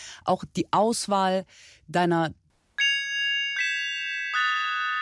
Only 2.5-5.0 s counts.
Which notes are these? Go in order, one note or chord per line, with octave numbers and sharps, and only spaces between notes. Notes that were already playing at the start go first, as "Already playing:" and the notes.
G#6 C#7 F7
G6 B6 E7
D#6 F#6 A6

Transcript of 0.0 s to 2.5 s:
Auch die Auswahl deiner